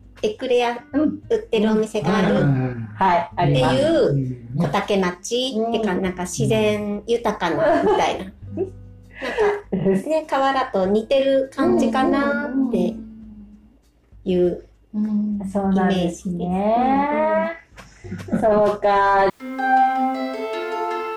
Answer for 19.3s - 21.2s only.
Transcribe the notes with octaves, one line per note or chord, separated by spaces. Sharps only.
C4
G5
C4
C4
E5
A4
F4
A4
F4